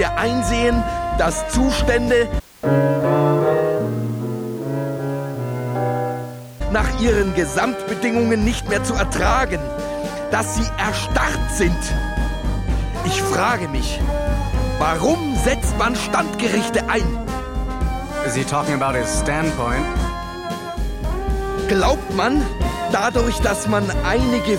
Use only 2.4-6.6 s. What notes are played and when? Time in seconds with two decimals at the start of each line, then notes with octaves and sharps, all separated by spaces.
2.63 C#3 D4 F#4 A#4 D#5
3.02 D3 F4 A4 C5 D#5
3.41 D#3 G#4 B4 D#5
3.80 A#2 A3 D4 F#4
4.20 B2 A3 C4 F4 A4
4.58 C#3 E4 A4 C5 E5
4.97 C#3 F4 G#4 C5 D#5 G5
5.36 B2 A#3 D#4 G#4 C#5 E5
5.75 D#4 G4 B4 D5 G5